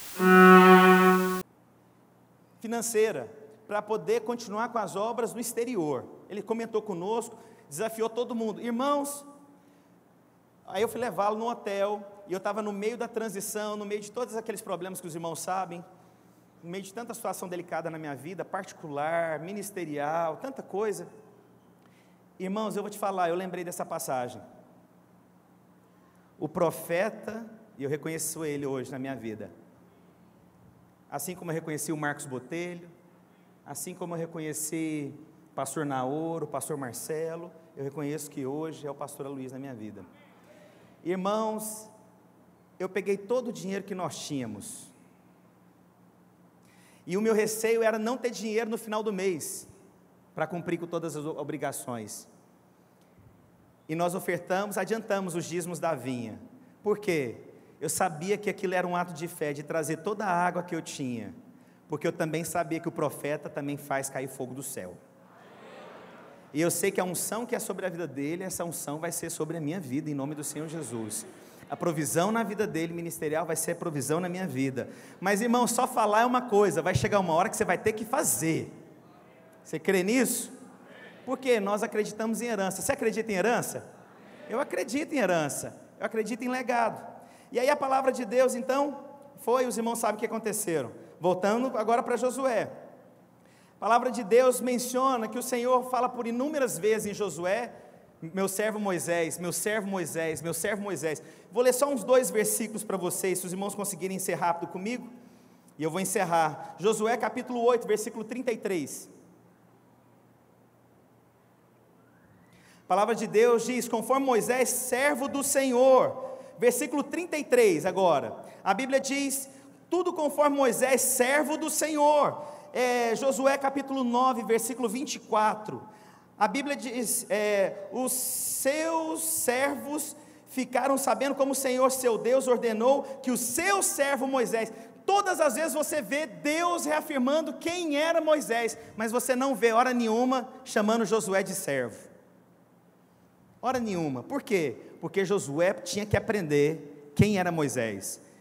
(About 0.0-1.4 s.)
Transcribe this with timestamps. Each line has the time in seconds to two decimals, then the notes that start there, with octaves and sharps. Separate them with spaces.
0.20 F#3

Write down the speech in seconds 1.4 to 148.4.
financeira para poder continuar com as obras no exterior. Ele comentou conosco, desafiou todo mundo. Irmãos, aí eu fui levá-lo no hotel, e eu estava no meio da transição, no meio de todos aqueles problemas que os irmãos sabem, no meio de tanta situação delicada na minha vida, particular, ministerial, tanta coisa. Irmãos, eu vou te falar, eu lembrei dessa passagem. O profeta, e eu reconheço ele hoje na minha vida, assim como eu reconheci o Marcos Botelho, assim como eu reconheci o pastor Naoro, o pastor Marcelo, eu reconheço que hoje é o pastor Luiz na minha vida. Irmãos, eu peguei todo o dinheiro que nós tínhamos, e o meu receio era não ter dinheiro no final do mês, para cumprir com todas as obrigações. E nós ofertamos, adiantamos os dízimos da vinha. Por quê? Eu sabia que aquilo era um ato de fé, de trazer toda a água que eu tinha, porque eu também sabia que o profeta também faz cair fogo do céu. E eu sei que a unção que é sobre a vida dele, essa unção vai ser sobre a minha vida, em nome do Senhor Jesus. A provisão na vida dele, ministerial, vai ser provisão na minha vida. Mas, irmão, só falar é uma coisa, vai chegar uma hora que você vai ter que fazer. Você crê nisso? Porque nós acreditamos em herança. Você acredita em herança? Eu acredito em herança. Eu acredito em legado. E aí a palavra de Deus, então, foi, os irmãos sabem o que aconteceram. Voltando agora para Josué. A palavra de Deus menciona que o Senhor fala por inúmeras vezes em Josué, meu servo Moisés, meu servo Moisés, meu servo Moisés. Vou ler só uns dois versículos para vocês, se os irmãos conseguirem ser rápido comigo. E eu vou encerrar. Josué capítulo 8, versículo 33. A palavra de Deus diz: Conforme Moisés, servo do Senhor, versículo 33 agora. A Bíblia diz: tudo conforme Moisés, servo do Senhor. É, Josué capítulo 9, versículo 24. A Bíblia diz: é, os seus servos ficaram sabendo como o Senhor seu Deus ordenou que o seu servo Moisés. Todas as vezes você vê Deus reafirmando quem era Moisés, mas você não vê hora nenhuma chamando Josué de servo. Hora nenhuma. Por quê? Porque Josué tinha que aprender quem era Moisés.